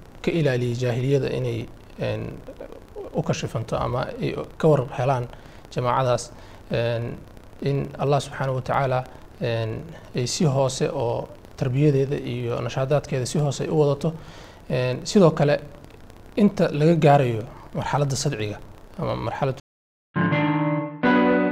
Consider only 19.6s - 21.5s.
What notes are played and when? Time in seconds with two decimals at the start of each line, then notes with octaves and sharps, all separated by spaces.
20.16 G#2 D3 F3
20.31 D#3 D4
21.03 F#3 B3 D4 B4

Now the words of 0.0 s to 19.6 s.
ka ilaaliyey jaahiliyada inay u kashifanto ama ay ka war helaan jamaacadaas in allah subxaanahu watacaala ay si hoose oo tarbiyadeeda iyo nashaadaadkeeda si hoose ay u wadato. Sidoo kale inta laga gaarayo marxaladda sadciga ama marxalat